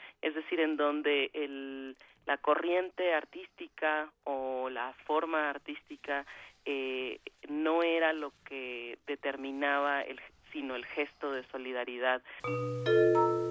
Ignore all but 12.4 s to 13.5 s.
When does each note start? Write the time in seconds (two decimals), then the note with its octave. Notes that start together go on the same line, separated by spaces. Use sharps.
12.44 B2 D4
12.86 F4 A4 D#5
13.15 A#5 E6